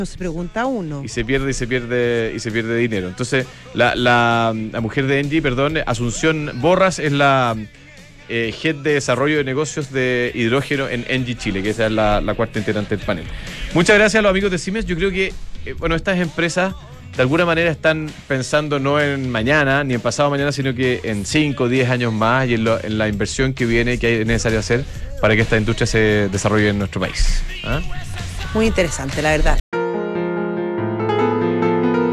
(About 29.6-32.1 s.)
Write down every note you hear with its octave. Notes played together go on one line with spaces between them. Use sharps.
F3 A#4
G#3
F3
G#3
F3
A2
A2 A4
G#4
B3 A4
G#4
F3
F3 A4
B3
A#4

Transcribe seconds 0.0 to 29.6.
Se pregunta uno. Y se pierde y se pierde y se pierde dinero. Entonces, la, la, mujer de Engie, perdón, Asunción Borras es la eh, head de desarrollo de negocios de hidrógeno en Engie Chile, que esa es la, cuarta integrante del panel. Muchas gracias a los amigos de Siemens. Yo creo que, eh, bueno, estas empresas de alguna manera están pensando no en mañana ni en pasado mañana, sino que en 5 o 10 años más y en, la inversión que viene que es necesario hacer para que esta industria se desarrolle en nuestro país. ¿Ah? Muy interesante, la verdad.